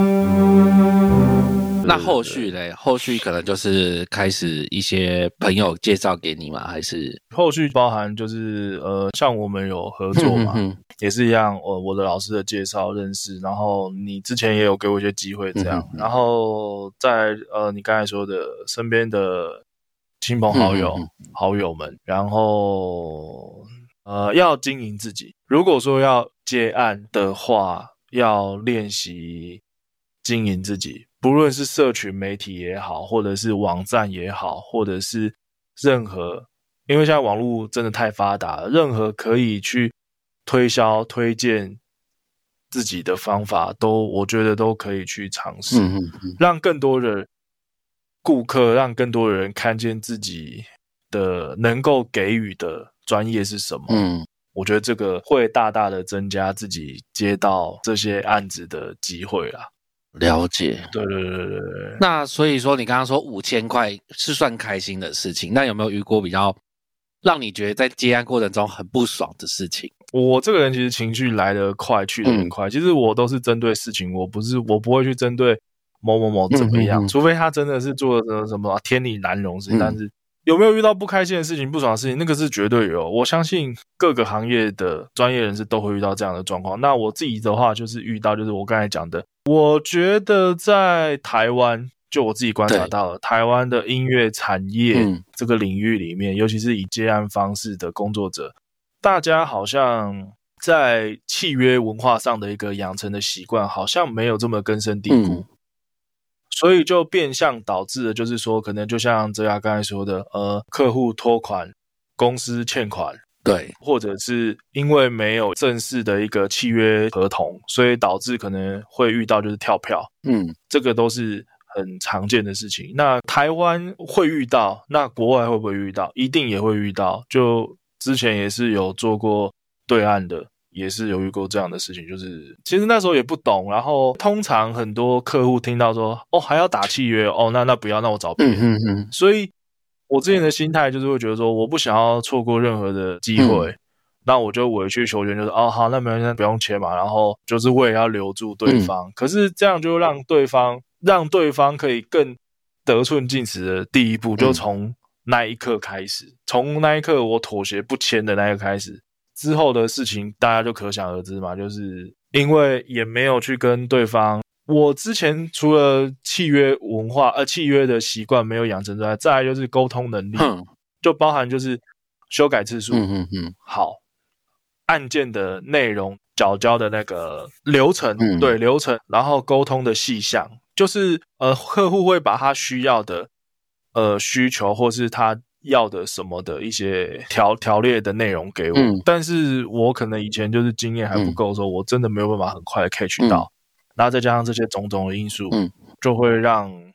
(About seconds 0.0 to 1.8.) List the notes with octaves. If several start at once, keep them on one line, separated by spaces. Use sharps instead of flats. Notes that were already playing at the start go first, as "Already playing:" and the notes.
Already playing: G3
F#2
E2 C3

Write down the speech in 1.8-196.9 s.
那后续嘞？后续可能就是开始一些朋友介绍给你吗？还是后续包含就是呃，像我们有合作嘛，也是一样。我我的老师的介绍认识，然后你之前也有给我一些机会这样，然后在呃你刚才说的身边的亲朋好友好友们，然后呃要经营自己。如果说要接案的话，要练习经营自己。不论是社群媒体也好，或者是网站也好，或者是任何，因为现在网络真的太发达了，任何可以去推销、推荐自己的方法，都我觉得都可以去尝试，让更多的顾客，让更多的人看见自己的能够给予的专业是什么。嗯，我觉得这个会大大的增加自己接到这些案子的机会啦。了解，对对对对对。那所以说，你刚刚说五千块是算开心的事情，那有没有遇过比较让你觉得在接案过程中很不爽的事情？我这个人其实情绪来得快，去得很快。其实我都是针对事情，我不是我不会去针对某某某怎么样，除非他真的是做了什么天理难容事情，但是。有没有遇到不开心的事情、不爽的事情？那个是绝对有。我相信各个行业的专业人士都会遇到这样的状况。那我自己的话，就是遇到，就是我刚才讲的。我觉得在台湾，就我自己观察到了，台湾的音乐产业这个领域里面，尤其是以接案方式的工作者，大家好像在契约文化上的一个养成的习惯，好像没有这么根深蒂固。所以就变相导致的，就是说，可能就像泽雅刚才说的，呃，客户拖款，公司欠款，对，或者是因为没有正式的一个契约合同，所以导致可能会遇到就是跳票，嗯，这个都是很常见的事情。那台湾会遇到，那国外会不会遇到？一定也会遇到。就之前也是有做过对岸的。也是有遇过这样的事情，就是其实那时候也不懂，然后通常很多客户听到说哦还要打契约哦，那那不要，那我找别人。所以，我之前的心态就是会觉得说，我不想要错过任何的机会，那我就委曲求全，就是哦好，那没关系，不用签嘛。然后就是为了要留住对方，可是这样就让对方让对方可以更得寸进尺的第一步，就从那一刻开始，从那一刻我妥协不签的那一刻开始。之后的事情大家就可想而知嘛，就是因为也没有去跟对方，我之前除了契约文化呃契约的习惯没有养成之外，再来就是沟通能力，就包含就是修改次数，嗯嗯嗯，好，案件的内容、缴交的那个流程，对流程，然后沟通的细项，就是呃客户会把他需要的呃需求或是他。要的什么的一些条条列的内容给我，但是我可能以前就是经验还不够，说我真的没有办法很快的 catch 到，然后再加上这些种种的因素，就会让